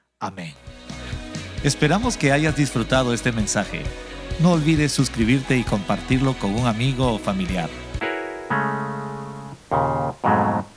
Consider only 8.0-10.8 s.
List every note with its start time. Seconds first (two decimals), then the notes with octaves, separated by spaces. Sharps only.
8.01 E4 F#4 G#4 A#4 B4 C#5
8.50 C#3 G#3 A3 C#4
9.71 D#2 A#2 C#3
10.24 F2 G#2 B2 F#3 G#3 A3